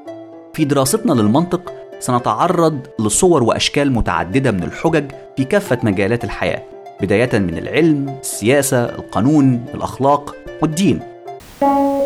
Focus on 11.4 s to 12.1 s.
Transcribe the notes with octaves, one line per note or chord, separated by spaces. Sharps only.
C#4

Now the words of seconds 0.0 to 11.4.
في دراستنا للمنطق سنتعرض لصور وأشكال متعددة من الحجج في كافة مجالات الحياة بداية من العلم السياسة القانون الأخلاق والدين.